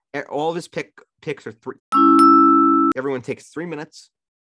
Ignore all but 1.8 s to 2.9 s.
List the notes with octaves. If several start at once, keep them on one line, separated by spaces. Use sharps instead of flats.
G#3 C#4 E4 E6
E6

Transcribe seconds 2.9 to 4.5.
Everyone takes three minutes,